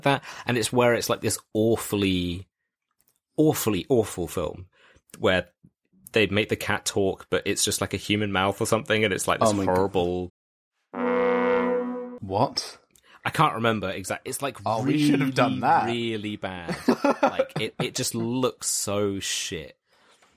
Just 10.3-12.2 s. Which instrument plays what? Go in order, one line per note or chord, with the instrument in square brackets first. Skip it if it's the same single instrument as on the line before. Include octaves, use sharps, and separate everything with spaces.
[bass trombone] F#2 [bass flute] B3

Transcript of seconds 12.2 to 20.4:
What? I can't remember exactly. It's like Oh, we should have done that. really bad. like it, it just looks so shit.